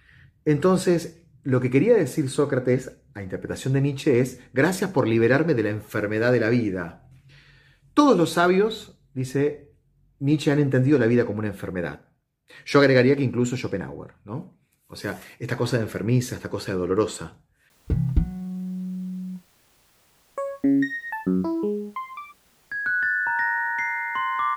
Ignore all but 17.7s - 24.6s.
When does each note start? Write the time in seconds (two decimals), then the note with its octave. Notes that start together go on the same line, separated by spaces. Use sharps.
17.90 C3 E3
18.16 F#3
20.38 C#5
20.64 C#3
20.82 A#6
21.12 A5
21.27 F#2
21.44 E4
21.63 G#3
21.96 C6
22.17 D6
22.72 G#6
22.86 F#6
23.03 A6
23.27 A#5
23.39 A#6
23.79 C7
24.15 C6
24.39 D6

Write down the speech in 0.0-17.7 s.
Entonces, lo que quería decir Sócrates, a interpretación de Nietzsche, es, gracias por liberarme de la enfermedad de la vida. Todos los sabios, dice Nietzsche, han entendido la vida como una enfermedad. Yo agregaría que incluso Schopenhauer, ¿no? O sea, esta cosa de enfermiza, esta cosa de dolorosa,